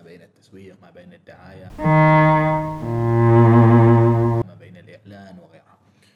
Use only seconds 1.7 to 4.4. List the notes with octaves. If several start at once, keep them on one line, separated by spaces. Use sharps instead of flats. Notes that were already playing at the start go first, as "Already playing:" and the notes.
D#3
A#2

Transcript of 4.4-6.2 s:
ما بين الإعلان وغيرها.